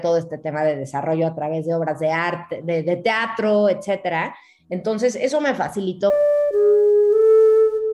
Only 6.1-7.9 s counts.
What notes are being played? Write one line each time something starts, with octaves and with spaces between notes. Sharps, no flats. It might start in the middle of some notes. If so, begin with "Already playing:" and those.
Already playing: D5
G#4
A4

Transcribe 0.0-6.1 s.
todo este tema de desarrollo a través de obras de arte, de, teatro, etcétera. Entonces, eso me facilitó